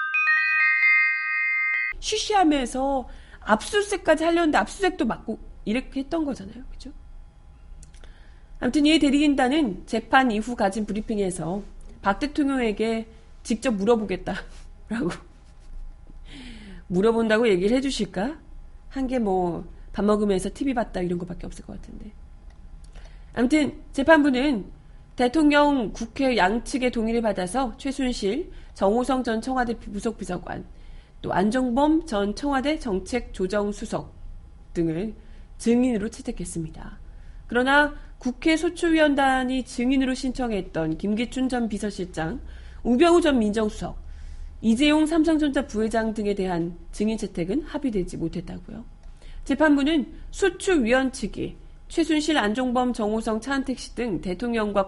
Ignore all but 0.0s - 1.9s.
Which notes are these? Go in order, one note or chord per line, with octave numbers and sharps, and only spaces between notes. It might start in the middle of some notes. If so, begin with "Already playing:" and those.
Already playing: D#6 G6
D#7
A#6
B6
C7
C7
B6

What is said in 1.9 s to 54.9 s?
쉬쉬하면서 압수수색까지 하려는데 압수수색도 맞고 이렇게 했던 거잖아요. 그죠? 아무튼 이 대리인단은 재판 이후 가진 브리핑에서 박 대통령에게 직접 물어보겠다라고 물어본다고 얘기를 해주실까? 한게뭐밥 먹으면서 TV 봤다 이런 거밖에 없을 것 같은데. 아무튼 재판부는 대통령 국회 양측의 동의를 받아서 최순실 정호성 전 청와대 부속 비서관, 또 안정범 전 청와대 정책조정수석 등을 증인으로 채택했습니다. 그러나 국회 소추위원단이 증인으로 신청했던 김기춘 전 비서실장, 우병우 전 민정수석, 이재용 삼성전자 부회장 등에 대한 증인 채택은 합의되지 못했다고요. 재판부는 소추위원 측이 최순실, 안종범, 정호성, 차은택 씨등 대통령과